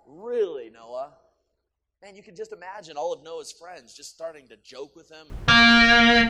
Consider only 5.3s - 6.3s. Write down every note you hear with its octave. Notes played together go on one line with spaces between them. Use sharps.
A#3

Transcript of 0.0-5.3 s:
Really, Noah? Man, you can just imagine all of Noah's friends just starting to joke with him